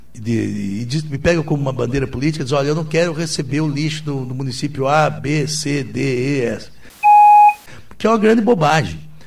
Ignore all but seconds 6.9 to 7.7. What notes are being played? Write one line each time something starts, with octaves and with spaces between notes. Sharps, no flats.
G#5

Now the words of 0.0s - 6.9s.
e me pega como uma bandeira política e diz: olha, eu não quero receber o lixo do, do município A, B, C, D, E, S.